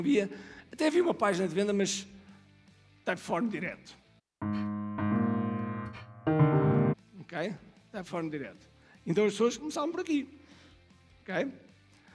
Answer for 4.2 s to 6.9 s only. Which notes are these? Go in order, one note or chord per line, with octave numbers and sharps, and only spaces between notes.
G#2
G#2
A#2
D#3
D3
C3
G#2
A#2